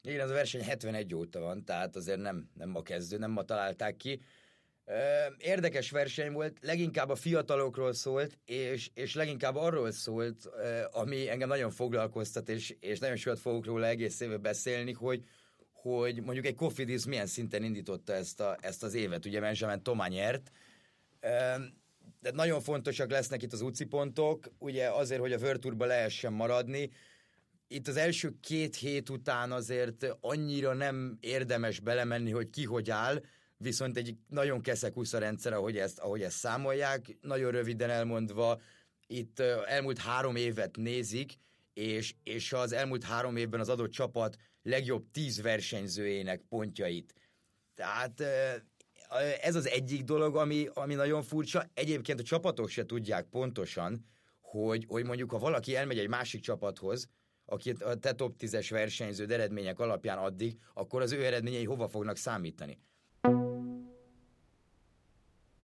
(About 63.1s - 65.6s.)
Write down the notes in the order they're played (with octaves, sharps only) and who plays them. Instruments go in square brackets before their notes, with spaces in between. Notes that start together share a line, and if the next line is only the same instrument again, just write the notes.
[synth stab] B2 B3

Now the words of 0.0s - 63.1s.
Igen, ez a verseny 71 óta van, tehát azért nem, nem ma kezdő, nem ma találták ki. Érdekes verseny volt, leginkább a fiatalokról szólt, és, és leginkább arról szólt, ami engem nagyon foglalkoztat, és, és nagyon sokat fogok róla egész évben beszélni, hogy, hogy mondjuk egy Kofidis milyen szinten indította ezt, a, ezt az évet. Ugye Benjamin Tomá nyert, de nagyon fontosak lesznek itt az UCI pontok, ugye azért, hogy a Virturba lehessen maradni. Itt az első két hét után azért annyira nem érdemes belemenni, hogy ki hogy áll, viszont egy nagyon keszek rendszer, ahogy ezt, ahogy ezt számolják. Nagyon röviden elmondva, itt elmúlt három évet nézik, és, és az elmúlt három évben az adott csapat legjobb tíz versenyzőjének pontjait. Tehát ez az egyik dolog, ami, ami nagyon furcsa. Egyébként a csapatok se tudják pontosan, hogy, hogy mondjuk ha valaki elmegy egy másik csapathoz, aki a te top 10-es versenyző eredmények alapján addig, akkor az ő eredményei hova fognak számítani.